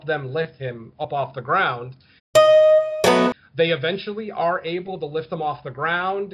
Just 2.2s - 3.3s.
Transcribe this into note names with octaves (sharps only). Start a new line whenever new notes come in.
D#5
F#3 A3 B3 B4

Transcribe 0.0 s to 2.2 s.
them lift him up off the ground